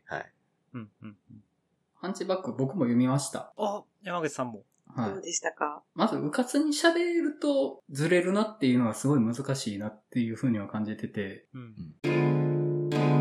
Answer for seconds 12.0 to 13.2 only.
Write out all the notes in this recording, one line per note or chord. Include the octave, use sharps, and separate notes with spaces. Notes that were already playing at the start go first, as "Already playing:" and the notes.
D3 F3 G#3 B3 F4
D3 F3 G#3 B3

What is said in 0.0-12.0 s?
はい。うんうんうん。ハンチバック僕も読みました。あ、山口さんも。はい。どうでしたか？まず、うかつに喋るとずれるなっていうのがすごい難しいなっていうふうには感じてて、うん。